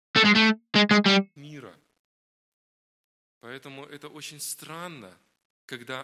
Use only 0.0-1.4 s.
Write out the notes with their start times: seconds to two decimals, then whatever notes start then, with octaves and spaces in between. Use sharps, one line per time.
0.16 A3
0.25 G#3
0.35 A3
0.75 G#3
0.91 G#3
1.06 G3